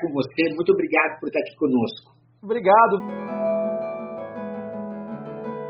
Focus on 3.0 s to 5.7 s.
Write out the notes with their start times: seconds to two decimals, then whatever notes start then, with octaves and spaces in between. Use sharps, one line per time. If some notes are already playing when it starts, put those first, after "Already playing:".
Already playing: B2 G#3 B3 B4
3.08 E2 C#5
3.19 D5
3.27 B2 G#3 B3 E5
3.45 B2 D5
3.64 A3
3.81 B2 D5
3.99 A3
4.17 A2 C#5
4.35 G#3 B3 B4
4.54 A2
4.72 G#3 B3
4.90 E2
5.08 D3 A3
5.25 E2 A4
5.43 D3 A3 B4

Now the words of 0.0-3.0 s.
com você, muito obrigado por estar aqui conosco. Obrigado,